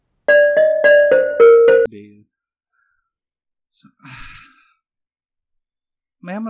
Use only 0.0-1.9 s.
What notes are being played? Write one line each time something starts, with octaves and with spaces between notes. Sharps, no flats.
D5
D#5
D5
C5
A#4
C5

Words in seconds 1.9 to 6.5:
bail. So, mayaman